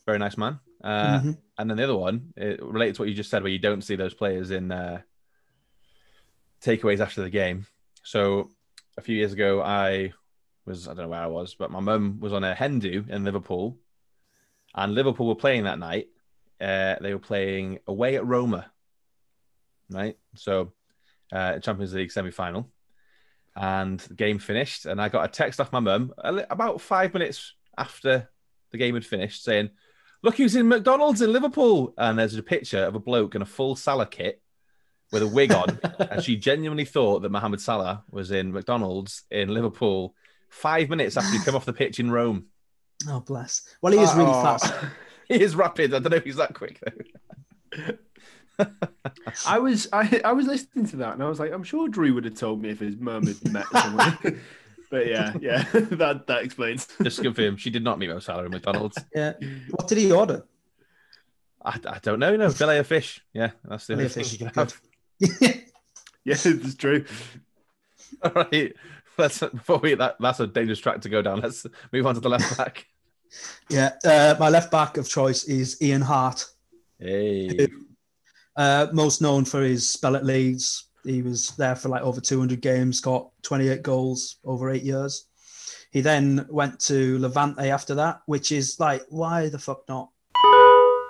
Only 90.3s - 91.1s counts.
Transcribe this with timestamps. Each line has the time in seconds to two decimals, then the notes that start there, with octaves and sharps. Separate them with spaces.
90.35 B5
90.44 G#4
90.53 B4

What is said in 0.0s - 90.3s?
Very nice man. Uh, Mhm. And then the other one, it related to what you just said, where you don't see those players in uh, takeaways after the game. So a few years ago, I was, I don't know where I was, but my mum was on a hen do in Liverpool. And Liverpool were playing that night. Uh, they were playing away at Roma, right? So uh, Champions League semi final. And the game finished. And I got a text off my mum about five minutes after the game had finished saying, Look who's in McDonald's in Liverpool. And there's a picture of a bloke in a full Salah kit with a wig on, and she genuinely thought that Mohamed Salah was in McDonald's in Liverpool five minutes after he came off the pitch in Rome. Oh bless. Well, he is really Oh. fast. He is rapid. I don't know if he's that quick though. I was I, I was listening to that and I was like, I'm sure Drew would have told me if his mum had met someone. but yeah, yeah, that that explains. Just to confirm, she did not meet Mo Salah in McDonald's. Yeah. What did he order? I, I don't know. No, fillet of fish. Yeah, that's the only thing fish, you can have. Yeah, it's true. All right. Let's before we that that's a dangerous track to go down. Let's move on to the left back. Yeah. Uh, my left back of choice is Ian Hart. Hey. Uh, most known for his spell at Leeds. He was there for like over 200 games, got 28 goals over eight years. He then went to Levante after that, which is like, why the fuck not?